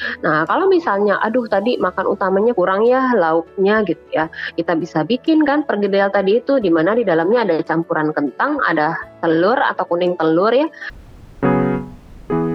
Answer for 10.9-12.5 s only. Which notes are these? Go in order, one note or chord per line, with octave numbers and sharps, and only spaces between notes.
C#3 F#3 B3 G#4
E3 B3 G#4